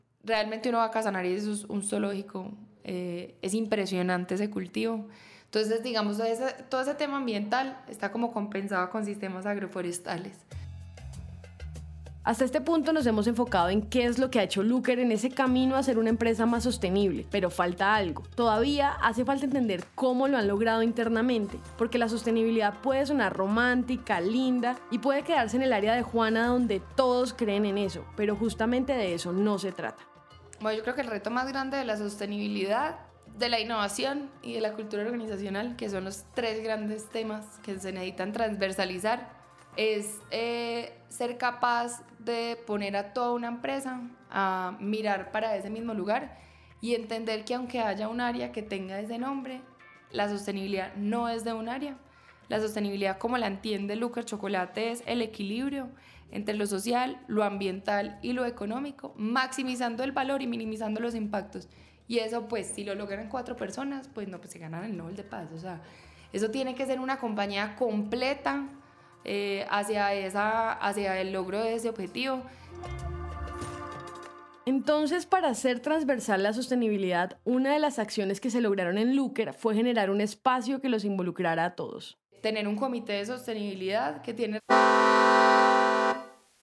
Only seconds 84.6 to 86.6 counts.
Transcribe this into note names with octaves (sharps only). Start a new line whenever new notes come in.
A3 C4 G4 B4